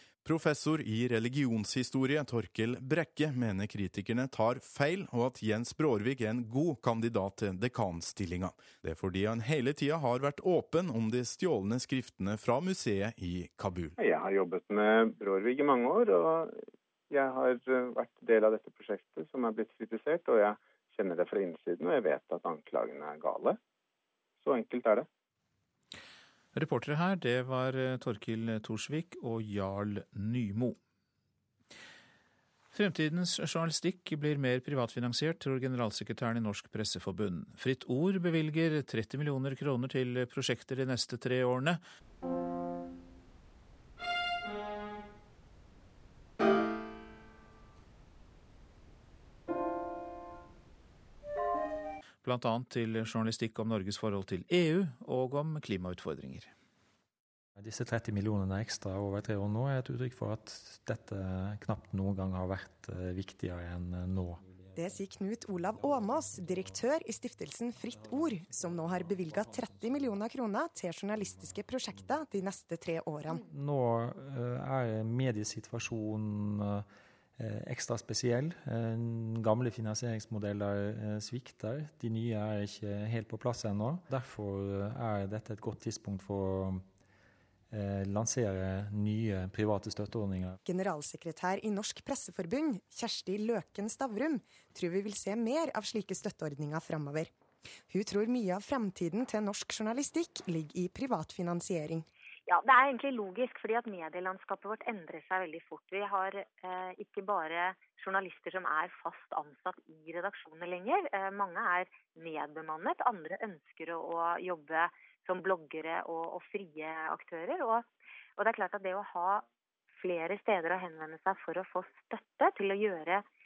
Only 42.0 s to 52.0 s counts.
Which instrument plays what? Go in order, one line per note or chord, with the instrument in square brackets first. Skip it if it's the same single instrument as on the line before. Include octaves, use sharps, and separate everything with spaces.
[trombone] F3 [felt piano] C4
[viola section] F5
G#3
[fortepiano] A3 E4 G4 D#5 F5
[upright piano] D4 E4 F4 C5
[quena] D5
[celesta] G#4 F5 C6
[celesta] D4 [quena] D#5
[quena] D#5
G5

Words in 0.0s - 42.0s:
Professor i religionshistorie Torkel Brekke mener kritikerne tar feil, og at Jens Brårvik er en god kandidat til dekanstillinga. Det er fordi han hele tida har vært åpen om de stjålne skriftene fra museet i Kabul. Jeg har jobbet med Brårvik i mange år, og jeg har eh, vært del av dette prosjektet som er blitt kritisert. Og jeg kjenner det fra innsiden, og jeg vet at anklagene er gale. Så enkelt er det. Reportere her, det var eh, Torkil Thorsvik og Jarl Nymo. Fremtidens journalistikk blir mer privatfinansiert, tror generalsekretæren i Norsk Presseforbund. Fritt Ord bevilger 30 millioner kroner til prosjekter de neste tre årene,